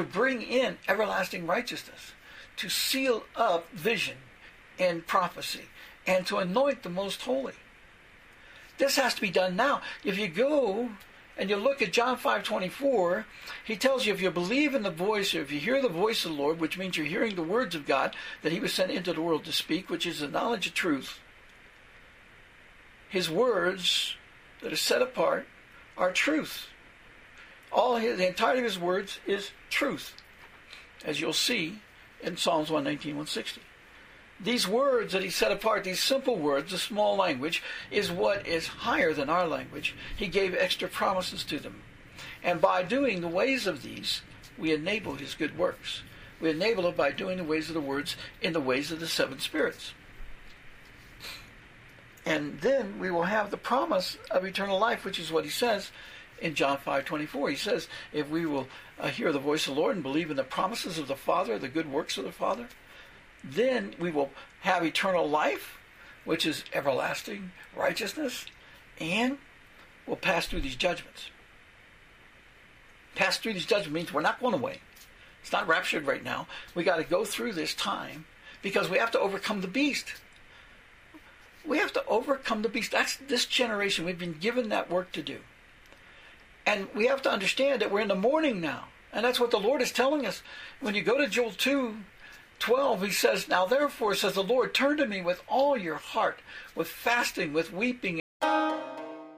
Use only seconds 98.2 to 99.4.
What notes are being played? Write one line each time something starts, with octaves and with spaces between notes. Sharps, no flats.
G3 C#4 D#4
C3
D#3